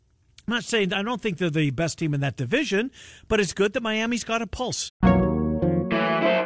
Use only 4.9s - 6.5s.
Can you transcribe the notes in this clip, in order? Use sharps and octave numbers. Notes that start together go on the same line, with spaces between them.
B1 F2 E3 F#3 A#3 C#5
D#2
F2 D#3 F3
E3 A3
E4 C5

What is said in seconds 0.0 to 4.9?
I'm not saying I don't think they're the best team in that division, but it's good that Miami's got a pulse.